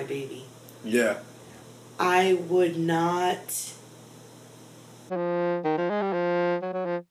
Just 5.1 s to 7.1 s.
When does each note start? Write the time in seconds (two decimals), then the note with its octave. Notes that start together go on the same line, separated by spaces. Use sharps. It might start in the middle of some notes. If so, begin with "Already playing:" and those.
5.11 F#3
5.16 F3
5.65 D#3
5.77 F3
5.90 G#3
6.02 G3
6.13 F3
6.62 F#3
6.73 F#3
6.85 F3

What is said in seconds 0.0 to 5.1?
baby. Yeah. I would not